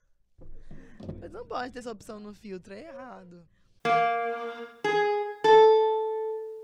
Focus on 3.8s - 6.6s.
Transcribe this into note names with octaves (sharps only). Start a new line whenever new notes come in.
A#3
G#4
A4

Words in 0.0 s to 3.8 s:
Mas não pode ter essa opção no filtro, é errado.